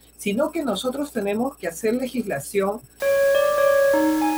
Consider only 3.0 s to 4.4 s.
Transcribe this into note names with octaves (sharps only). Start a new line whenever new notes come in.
C#5
D5
C#5
D#4
G#5